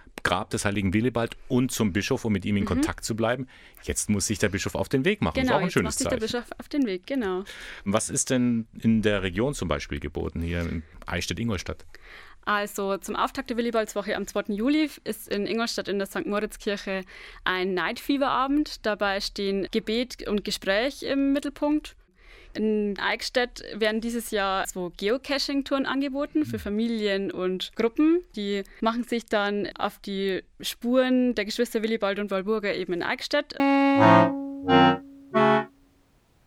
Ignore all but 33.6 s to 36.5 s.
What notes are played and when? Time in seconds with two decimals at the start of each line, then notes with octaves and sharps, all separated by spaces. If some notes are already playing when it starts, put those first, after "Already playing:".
Already playing: C#4
33.98 A2 F3 A3 D#4
34.66 F#2 D#3 F#3 C4 F4
35.34 C#3 A3 C#4 F#4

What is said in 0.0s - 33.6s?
Grab des heiligen Willibald und zum Bischof, um mit ihm in mhm. Kontakt zu bleiben. Jetzt muss sich der Bischof auf den Weg machen. Genau, das ist auch ein jetzt schönes macht sich der Bischof auf den Weg, genau. Was ist denn in der Region zum Beispiel geboten, hier in Eichstätt-Ingolstadt? Also zum Auftakt der Willibaldswoche am 2. Juli ist in Ingolstadt in der St. Moritz-Kirche ein Night Fever-Abend. Dabei stehen Gebet und Gespräch im Mittelpunkt. In Eichstätt werden dieses Jahr so Geocaching-Touren angeboten für Familien und Gruppen. Die machen sich dann auf die Spuren der Geschwister Willibald und Walburger eben in Eichstätt.